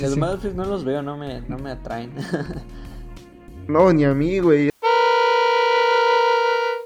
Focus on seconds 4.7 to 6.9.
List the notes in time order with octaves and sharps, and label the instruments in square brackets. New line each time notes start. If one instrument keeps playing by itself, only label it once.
[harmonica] A#4 B4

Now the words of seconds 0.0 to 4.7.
Los demás pues, no los veo, no me, no me atraen. no, ni a mí, güey.